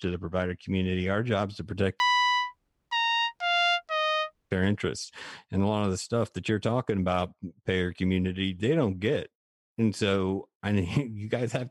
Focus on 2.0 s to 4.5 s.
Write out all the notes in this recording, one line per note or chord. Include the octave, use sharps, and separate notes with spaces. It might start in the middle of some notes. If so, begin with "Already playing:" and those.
Already playing: B5
A#5
F5
D#5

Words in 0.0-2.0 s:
to the provider community. Our job is to protect